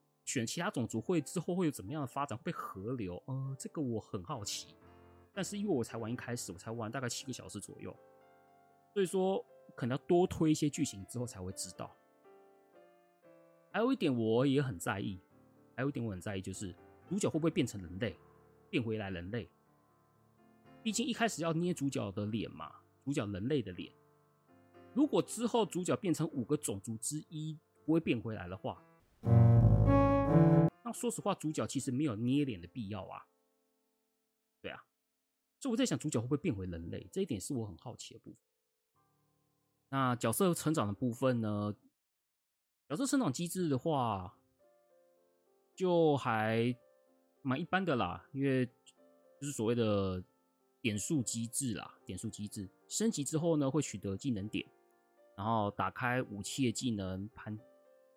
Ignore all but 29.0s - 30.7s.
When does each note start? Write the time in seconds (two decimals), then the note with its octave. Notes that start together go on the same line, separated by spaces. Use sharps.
29.25 F#2 A#2
29.58 G#1
29.88 C#4
30.27 D3 E3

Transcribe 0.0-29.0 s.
选其他种族会之后会有怎么样的发展？会被合流？呃，这个我很好奇。但是因为我才玩一开始，我才玩大概七个小时左右，所以说可能要多推一些剧情之后才会知道。还有一点我也很在意，还有一点我很在意就是。主角会不会变成人类，变回来人类？毕竟一开始要捏主角的脸嘛，主角人类的脸。如果之后主角变成五个种族之一，不会变回来的话，